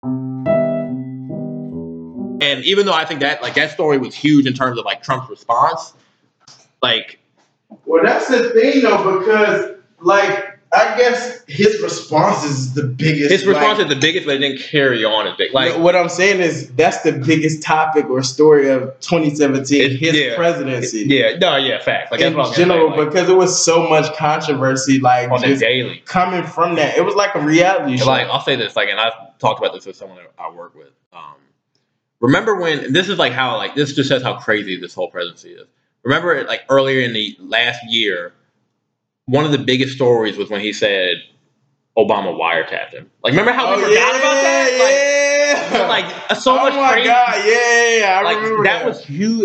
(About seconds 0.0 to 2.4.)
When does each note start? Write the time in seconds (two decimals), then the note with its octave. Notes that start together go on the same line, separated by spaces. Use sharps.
0.03 C3
0.46 D#3 G3 B3 E5
0.88 C3
1.29 D#3 G3 B3
1.72 E2
2.14 B2 G3